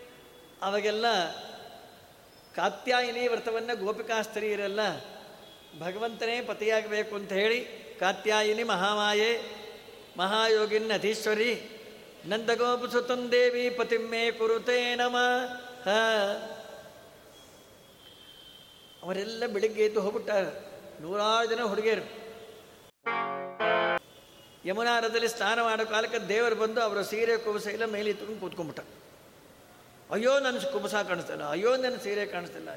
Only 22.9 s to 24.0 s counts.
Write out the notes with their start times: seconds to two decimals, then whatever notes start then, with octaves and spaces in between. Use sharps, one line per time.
23.05 C#3 F#3 A#3
23.59 A#2 F3 A3